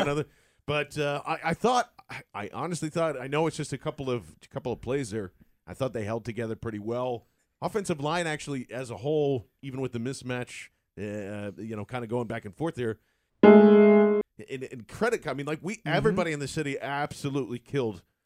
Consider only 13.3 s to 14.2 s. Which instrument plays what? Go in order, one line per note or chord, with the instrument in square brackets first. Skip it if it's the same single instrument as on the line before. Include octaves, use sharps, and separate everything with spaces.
[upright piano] G#3 A3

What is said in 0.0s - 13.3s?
one another. But uh, I, I thought, I, I honestly thought, I know it's just a couple of a couple of plays there. I thought they held together pretty well. Offensive line actually, as a whole, even with the mismatch, uh, you know, kind of going back and forth there.